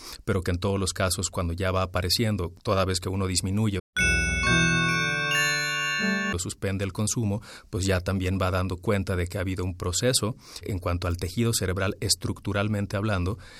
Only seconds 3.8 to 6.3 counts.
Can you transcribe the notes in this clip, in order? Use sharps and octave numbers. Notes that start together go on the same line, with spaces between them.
B1 E2 F#6 C#7 E7
B2 E3 C#6 G6
D3 D7
A6 F7
G3 A3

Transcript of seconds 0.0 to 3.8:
pero que en todos los casos cuando ya va apareciendo, toda vez que uno disminuye